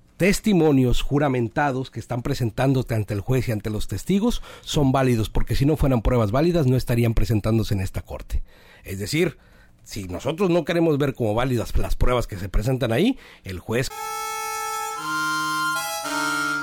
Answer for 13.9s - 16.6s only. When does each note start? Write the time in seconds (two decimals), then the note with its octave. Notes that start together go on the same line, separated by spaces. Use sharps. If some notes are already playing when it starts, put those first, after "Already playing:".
13.91 A4 G#5
14.98 D#3 C6 F6
15.76 E5 G#5
16.05 D3 D#4 F6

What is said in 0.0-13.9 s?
testimonios juramentados que están presentándote ante el juez y ante los testigos son válidos, porque si no fueran pruebas válidas no estarían presentándose en esta corte. Es decir, si nosotros no queremos ver como válidas las pruebas que se presentan ahí, el juez